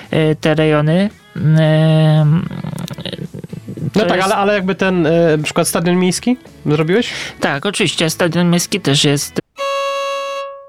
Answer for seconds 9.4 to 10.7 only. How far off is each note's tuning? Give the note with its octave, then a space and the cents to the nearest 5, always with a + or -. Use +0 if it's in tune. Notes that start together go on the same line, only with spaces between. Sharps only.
C#5 +0 E6 +0